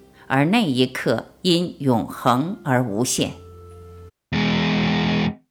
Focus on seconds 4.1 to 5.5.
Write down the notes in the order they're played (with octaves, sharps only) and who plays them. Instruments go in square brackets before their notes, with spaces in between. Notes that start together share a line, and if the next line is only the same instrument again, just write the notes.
[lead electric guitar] E2 G#3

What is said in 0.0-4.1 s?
而那一刻因永恒而无限。